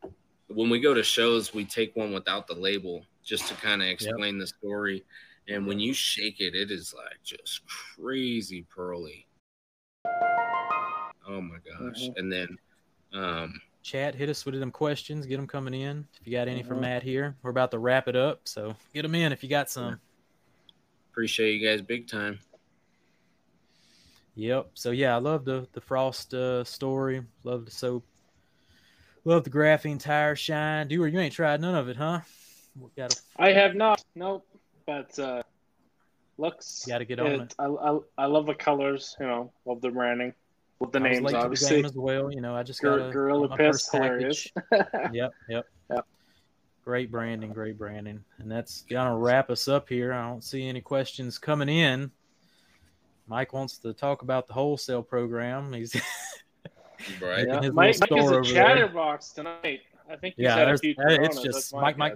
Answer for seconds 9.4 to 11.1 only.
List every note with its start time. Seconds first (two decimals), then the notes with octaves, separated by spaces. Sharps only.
10.05 F5
10.21 F5
10.38 A#5
10.53 C6
10.70 D#6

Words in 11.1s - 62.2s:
Oh my gosh! Mhm. And then, um, Chat, hit us with them questions. Get them coming in. If you got any for Mhm. Matt here, we're about to wrap it up. So get them in if you got some. appreciate you guys big time. Yep. So yeah, I love the the frost uh, story. Love the soap. Love the graphene tire shine. Dewar, you ain't tried none of it, huh? Gotta I have not. Nope. But uh, looks. gotta get on it. I, I, I love the colors. You know, love the branding. With the I was names, late to the obviously. game as well. You know, I just Gor- got Gorilla my Piss, first package. hilarious. Yep, yep. Yep. Great branding, great branding. And that's gonna wrap us up here. I don't see any questions coming in. Mike wants to talk about the wholesale program. He's Right. Yeah. Yeah. Mike, Mike is a over there. chatterbox tonight. I think he's yeah, had a there's, few hey, it's just That's Mike, Mike.